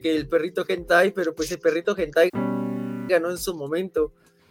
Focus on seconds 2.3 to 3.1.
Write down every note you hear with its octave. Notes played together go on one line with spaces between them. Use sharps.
B2 G3 C#4